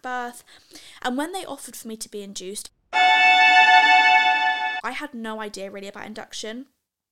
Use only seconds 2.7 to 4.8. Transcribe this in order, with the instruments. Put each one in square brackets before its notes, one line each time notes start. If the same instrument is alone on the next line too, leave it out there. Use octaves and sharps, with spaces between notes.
[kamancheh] F#5 A5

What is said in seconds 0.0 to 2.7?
birth. And when they offered for me to be induced,